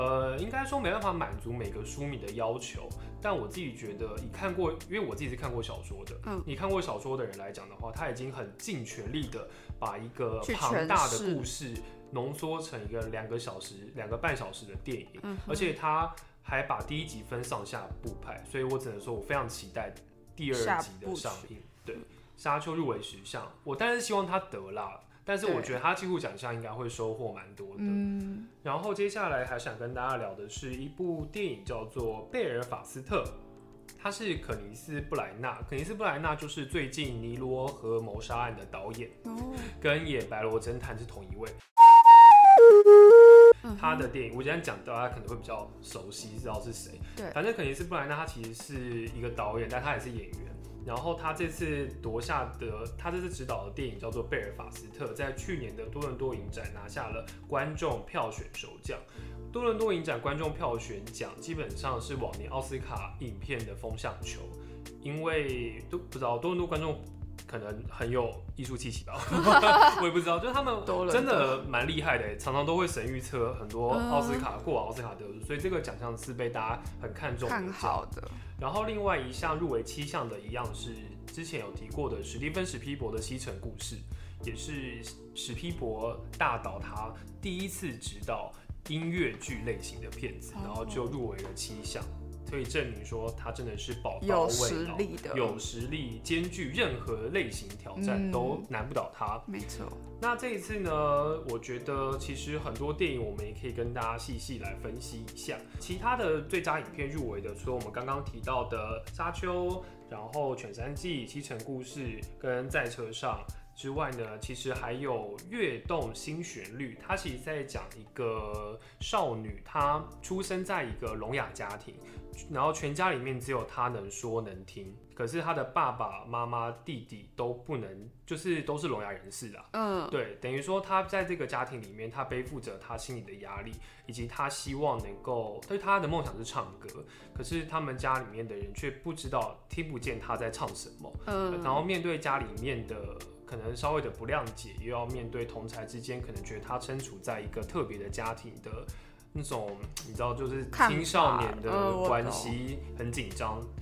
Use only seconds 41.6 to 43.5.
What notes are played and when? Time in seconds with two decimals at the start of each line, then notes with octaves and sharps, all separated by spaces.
41.78 A#5
42.05 A#5
42.31 G#5
42.45 G5
42.58 A#4
42.71 G#4
42.85 G#4
43.10 A#4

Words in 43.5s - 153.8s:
嗯他的电影我今天讲到，大家可能会比较熟悉，知道是谁。对反正肯尼斯布莱纳他其实是一个导演，但他也是演员。然后他这次夺下的，他这次执导的电影叫做《贝尔法斯特》，在去年的多伦多影展拿下了观众票选首奖。多伦多影展观众票选奖基本上是往年奥斯卡影片的风向球，因为都不知道多伦多观众可能很有艺术气息吧，我也不知道，就是他们真的蛮厉害的，常常都会神预测很多嗯。奥斯卡、过往奥斯卡得主，所以这个奖项是被大家很看重的。看好的，然后另外一项入围七项的一样是之前有提过的史蒂芬史皮伯的《西城故事》，也是史皮伯大导他第一次执导音乐剧类型的片子，哦。然后就入围了七项，所以证明说他真的是宝刀未有实老力的，有实力，兼具任何类型挑战、嗯都难不倒他。没错，那这一次呢，我觉得其实很多电影我们也可以跟大家细细来分析一下。其他的最佳影片入围的，除了我们刚刚提到的《沙丘》，然后《犬山记》《七城故事》跟《在车上》之外呢，其实还有《跃动新旋律》，它其实在讲一个少女，她出生在一个聋哑家庭，然后全家里面只有她能说能听，可是她的爸爸妈妈、弟弟都不能，就是都是聋哑人士啊。嗯，对，等于说她在这个家庭里面，她背负着她心里的压力，以及她希望能够，对她的梦想是唱歌，可是他们家里面的人却不知道、听不见她在唱什么，嗯，然后面对家里面的可能稍微的不谅解，又要面对同才之间可能觉得他身处在一个特别的家庭的那种，你知道，就是青少年的关系很紧张，